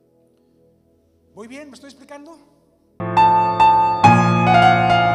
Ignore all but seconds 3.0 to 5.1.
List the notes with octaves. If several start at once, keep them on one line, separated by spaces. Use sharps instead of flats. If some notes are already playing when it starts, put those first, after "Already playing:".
Already playing: A2 F3
A5
A5
A#2 F3 G#5
F#5
F5
F#5
F5